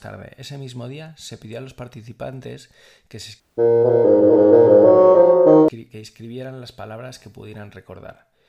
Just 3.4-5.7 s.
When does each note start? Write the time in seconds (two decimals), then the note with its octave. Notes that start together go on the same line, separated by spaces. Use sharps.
3.58 A#2
3.84 B2
3.89 A#2
4.05 G#2
4.21 G#2
4.30 A#2
4.36 G#2
4.52 A#2
4.68 G#2
4.84 F#3
5.15 F3
5.46 D#3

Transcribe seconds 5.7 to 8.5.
que escribieran las palabras que pudieran recordar.